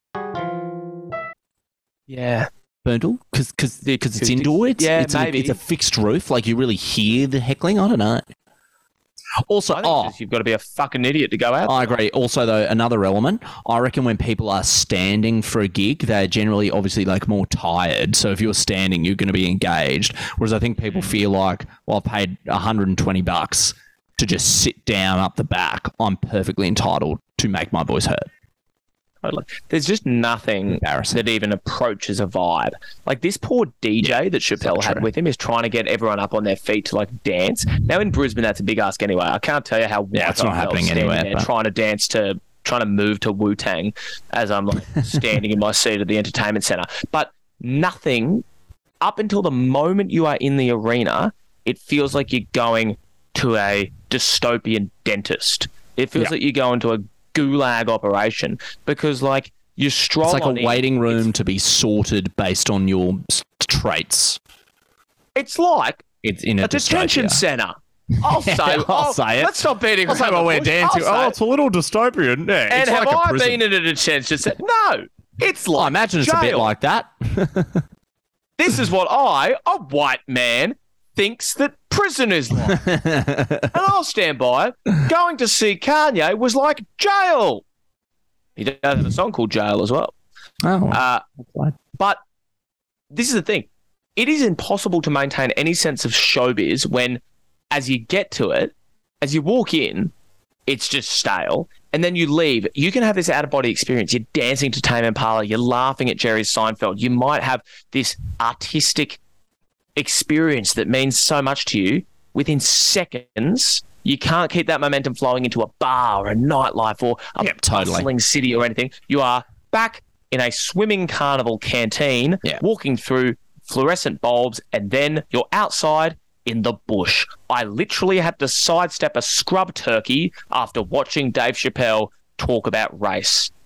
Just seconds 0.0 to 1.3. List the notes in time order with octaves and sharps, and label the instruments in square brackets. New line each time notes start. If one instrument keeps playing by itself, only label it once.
[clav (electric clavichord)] G3 F#4 G#4
E3 F3 F4
[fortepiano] E5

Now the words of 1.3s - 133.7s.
Yeah. Boondall because because because it's acoustics- indoor. It's, yeah, it's, a, maybe. it's a fixed roof. Like you really hear the heckling. I don't know. Also, oh, you've got to be a fucking idiot to go out. I agree. Also, though, another element, I reckon when people are standing for a gig, they're generally obviously like more tired. So if you're standing, you're going to be engaged. Whereas I think people hmm. feel like, well, I paid 120 bucks to just sit down up the back. I'm perfectly entitled to make my voice heard. Totally. There's just nothing Embarrassing. that even approaches a vibe. Like this poor DJ that Chappelle had with him is trying to get everyone up on their feet to like dance. Now in Brisbane, that's a big ask anyway. I can't tell you how Yeah, it's not happening anywhere, there but- Trying to dance to, trying to move to Wu Tang as I'm like standing in my seat at the entertainment center. But nothing up until the moment you are in the arena, it feels like you're going to a dystopian dentist. It feels Yeah. like you're going to a gulag operation because like you stroll It's like on a in, waiting room to be sorted based on your traits. It's like It's in a, a detention dystopia. center. I'll say, I'll oh, say it. Let's stop beating I'll say around while the we're bush. dancing. I'll say Oh, it's a little dystopian. Yeah, and it's have like a I prison. been in a detention center? No, it's like I imagine it's a bit like that. this is what I, a white man, thinks that prison is like. and I'll stand by it. Going to see Kanye was like jail. He does have a song called Jail as well. oh, Uh, but this is the thing. It is impossible to maintain any sense of showbiz when, as you get to it, as you walk in, it's just stale. And then you leave. You can have this out of body experience. You're dancing to Tame Impala. You're laughing at Jerry Seinfeld. You might have this artistic experience that means so much to you. Within seconds, you can't keep that momentum flowing into a bar or a nightlife or a Yep, totally. bustling city or anything. You are back in a swimming carnival canteen, Yeah. walking through fluorescent bulbs, and then you're outside in the bush. I literally had to sidestep a scrub turkey after watching Dave Chappelle talk about race.